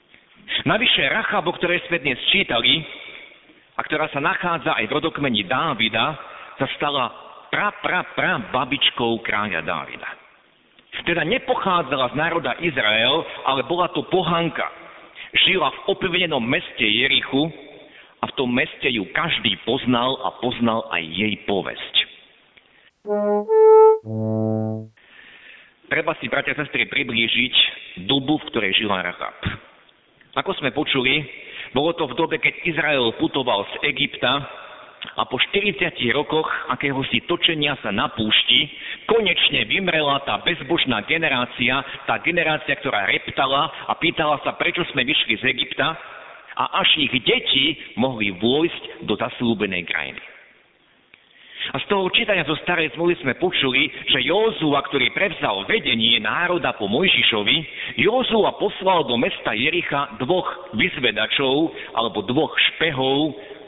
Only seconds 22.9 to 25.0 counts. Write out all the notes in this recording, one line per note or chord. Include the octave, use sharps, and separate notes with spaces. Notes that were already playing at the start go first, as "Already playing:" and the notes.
G#3
A4
A2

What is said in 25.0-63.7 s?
Treba si, bratia a sestry, priblížiť dobu, v ktorej žila Rahab. Ako sme počuli, bolo to v dobe, keď Izrael putoval z Egypta a po 40 rokoch akéhosi točenia sa na púšti konečne vymrela tá bezbožná generácia, tá generácia, ktorá reptala a pýtala sa, prečo sme vyšli z Egypta a až ich deti mohli vôjsť do zaslúbenej krajiny. A z toho čítania zo starej zmluvy sme počuli, že Józua, ktorý prevzal vedenie národa po Mojžišovi, Józua poslal do mesta Jericha dvoch vyzvedačov alebo dvoch špehov,